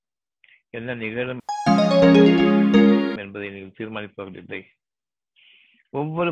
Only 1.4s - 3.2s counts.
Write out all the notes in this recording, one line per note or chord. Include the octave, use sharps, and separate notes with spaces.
G#5
F3 G#3 C#4 F5
D#5
C#5
F3 G#3 C#4 A#4
G#4
F4
G#3 C#4 F4
G#3 C#4 F4 A#4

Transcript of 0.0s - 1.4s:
என்ன நிகழும்